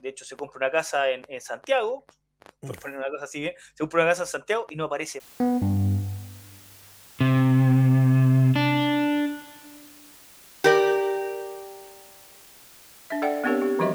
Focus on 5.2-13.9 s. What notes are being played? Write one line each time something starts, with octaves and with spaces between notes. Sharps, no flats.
B3
G2
C3
D4
G4 A#4 D5
D4 E5
A4 D5 F#5 G5
B3 C4 D4 G4 A#4 C#5
G4
E3 F3 G3 F#4 D#5 E5